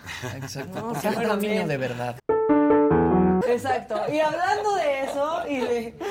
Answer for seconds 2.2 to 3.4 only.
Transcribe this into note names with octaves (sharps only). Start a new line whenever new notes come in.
A4
D4
A4
E2
F#3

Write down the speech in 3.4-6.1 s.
Exacto. Y hablando de eso y de,